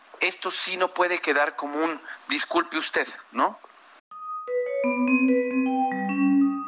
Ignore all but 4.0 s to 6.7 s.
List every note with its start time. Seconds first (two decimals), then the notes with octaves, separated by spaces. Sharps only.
4.11 D#6
4.48 B4
4.66 C#5
4.84 B3
5.08 C4
5.28 B4
5.51 C4
5.66 G5
5.92 G3
6.09 C#4
6.41 D#6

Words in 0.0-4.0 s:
esto sí no puede quedar como un disculpe usted, ¿no?